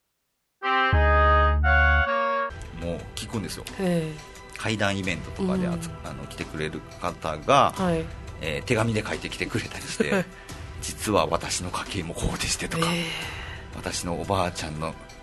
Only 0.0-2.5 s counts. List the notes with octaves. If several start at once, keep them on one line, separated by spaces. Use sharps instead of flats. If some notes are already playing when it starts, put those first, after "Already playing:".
C4 G4
D2 D#4 G#4 D#5
C#5 F5 F#5
A#3 C#5